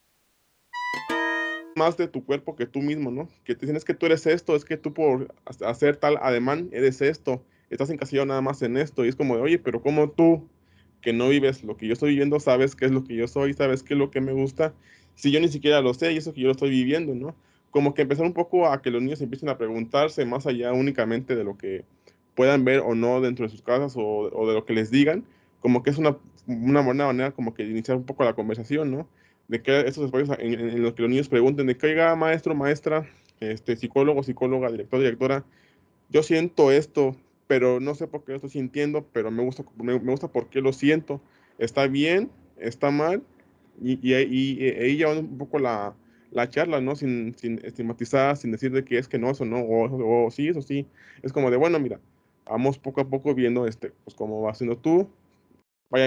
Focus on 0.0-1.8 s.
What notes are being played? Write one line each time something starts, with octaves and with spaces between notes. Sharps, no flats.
B5
A5 C6
E4 A#4 D#5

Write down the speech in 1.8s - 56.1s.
más de tu cuerpo que tú mismo, ¿no? Que te dicen es que tú eres esto, es que tú por hacer tal ademán eres esto, estás encasillado nada más en esto, y es como de, oye, pero ¿cómo tú que no vives lo que yo estoy viviendo, sabes qué es lo que yo soy, sabes qué es lo que me gusta, si yo ni siquiera lo sé y eso que yo lo estoy viviendo, ¿no? Como que empezar un poco a que los niños empiecen a preguntarse más allá únicamente de lo que puedan ver o no dentro de sus casas o, o de lo que les digan, como que es una, una buena manera como que iniciar un poco la conversación, ¿no? De que esos espacios en, en, los que los niños pregunten de que, oiga, maestro, maestra, este, psicólogo, psicóloga, director, directora, yo siento esto, pero no sé por qué lo estoy sintiendo, pero me gusta, me, me gusta por qué lo siento. Está bien, está mal, y, y, y, y ahí llevando un poco la, la charla, ¿no? Sin, sin estigmatizar, sin decir de que es que no, eso no, o, o, sí, eso sí. Es como de, bueno, mira, vamos poco a poco viendo, este, pues cómo vas haciendo tú. Vaya,